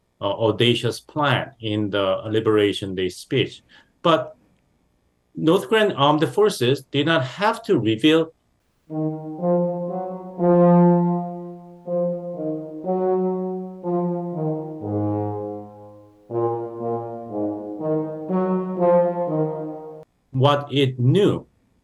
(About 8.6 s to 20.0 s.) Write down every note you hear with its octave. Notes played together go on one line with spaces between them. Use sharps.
D#3
F3
F#3
F3
F3
D#3
F#3
F3
D#3
G#2
A#2
A#2
G#2
D#3
F#3
F3
D#3